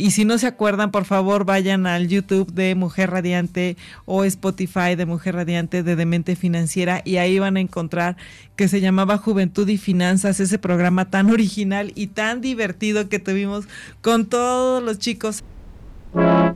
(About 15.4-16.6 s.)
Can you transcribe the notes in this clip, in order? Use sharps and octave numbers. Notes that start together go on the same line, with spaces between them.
F3 G#3 C#4 E4